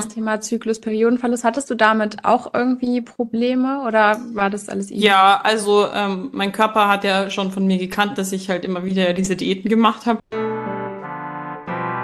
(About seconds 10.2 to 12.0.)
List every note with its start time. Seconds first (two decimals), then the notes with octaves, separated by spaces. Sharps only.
10.32 B2 A3 B3 D4 A4
10.66 G3
11.00 D3 F3 B3 D4
11.67 B2 F3 G3 C4 G4 B4